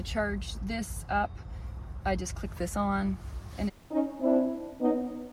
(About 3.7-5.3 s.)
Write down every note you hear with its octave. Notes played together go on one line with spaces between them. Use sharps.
C#4 D#4
C4 D4 E4
B3 C#4 D#4